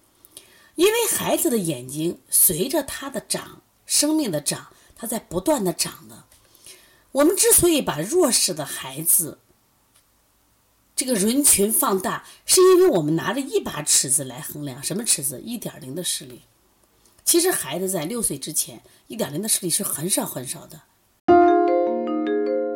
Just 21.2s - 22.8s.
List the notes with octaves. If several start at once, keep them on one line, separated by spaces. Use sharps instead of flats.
D#4 F4
G#4
C5
A#3
D#4
G#4
C5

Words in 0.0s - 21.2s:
因为孩子的眼睛随着他的长，生命的长，他在不断的长的。我们之所以把弱势的孩子这个人群放大，是因为我们拿着一把尺子来衡量，什么尺子？一点零的视力。其实孩子在六岁之前，一点零的视力是很少很少的。